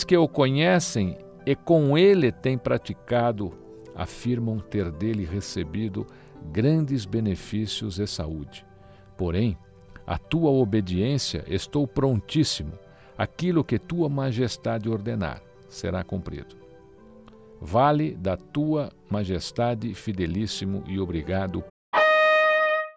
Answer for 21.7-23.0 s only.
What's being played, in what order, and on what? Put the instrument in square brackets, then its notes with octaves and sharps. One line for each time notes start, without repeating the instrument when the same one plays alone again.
[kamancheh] D#5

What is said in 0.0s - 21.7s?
que o conhecem e com ele têm praticado afirmam ter dele recebido grandes benefícios e saúde. Porém, a tua obediência estou prontíssimo, aquilo que tua majestade ordenar será cumprido. Vale da tua majestade, fidelíssimo e obrigado,